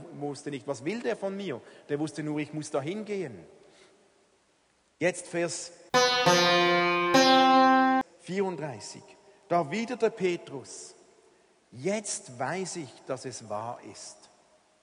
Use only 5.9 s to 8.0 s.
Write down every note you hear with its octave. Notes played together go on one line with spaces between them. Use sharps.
B3
F3
C4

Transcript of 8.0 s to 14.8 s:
34. Da erwiderte Petrus, jetzt weiß ich, dass es wahr ist.